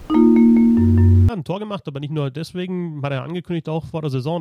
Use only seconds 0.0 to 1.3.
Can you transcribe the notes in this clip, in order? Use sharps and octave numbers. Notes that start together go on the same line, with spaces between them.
D#4
A#3 F4
A#3
A#3
F#2
F#2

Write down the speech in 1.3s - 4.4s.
Hat ein Tor gemacht, aber nicht nur deswegen, hat er angekündigt auch vor der Saison,